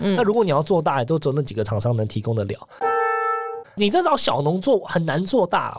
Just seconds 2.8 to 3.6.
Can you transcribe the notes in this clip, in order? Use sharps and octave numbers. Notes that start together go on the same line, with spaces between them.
A4 A#4 G5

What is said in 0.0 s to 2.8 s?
嗯那如果你要做大，也都只有那几个厂商能提供得了。